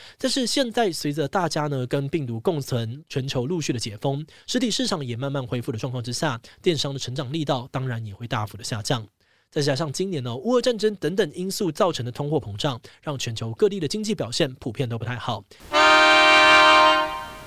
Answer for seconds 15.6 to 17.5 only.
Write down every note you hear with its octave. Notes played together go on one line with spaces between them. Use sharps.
D#4 F4 G4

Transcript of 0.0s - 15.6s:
但是现在随着大家呢跟病毒共存，全球陆续的解封，实体市场也慢慢恢复的状况之下，电商的成长力道当然也会大幅的下降。再加上今年呢，乌俄战争等等因素造成的通货膨胀，让全球各地的经济表现普遍都不太好，